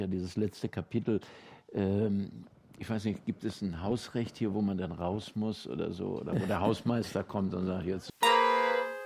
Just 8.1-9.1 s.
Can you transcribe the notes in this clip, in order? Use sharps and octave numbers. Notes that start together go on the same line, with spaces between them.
A#3 G#4 B4 C5 A#5